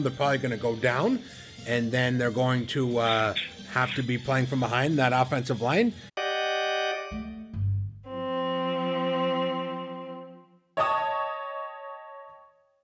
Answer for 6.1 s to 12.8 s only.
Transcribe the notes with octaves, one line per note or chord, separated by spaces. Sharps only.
G4 D5 D#5 F#5
A3
G1
F3 C4
C#5 D#5 G5 A5 C#6 D#6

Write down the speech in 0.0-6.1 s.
They're probably going to go down, and then they're going to uh, have to be playing from behind. That offensive line